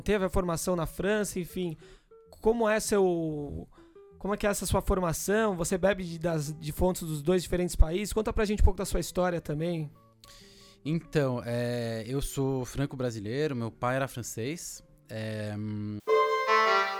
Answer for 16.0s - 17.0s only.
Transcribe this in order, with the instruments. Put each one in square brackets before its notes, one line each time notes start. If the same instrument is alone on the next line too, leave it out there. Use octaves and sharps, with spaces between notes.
[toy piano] A4 D5 C6 [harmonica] C5
[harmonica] C5
A3
G3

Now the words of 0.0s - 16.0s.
teve a formação na França, enfim. Como é seu. Como é que é essa sua formação? Você bebe de, das, de fontes dos dois diferentes países? Conta pra gente um pouco da sua história também. Então, é, eu sou franco-brasileiro, meu pai era francês. É,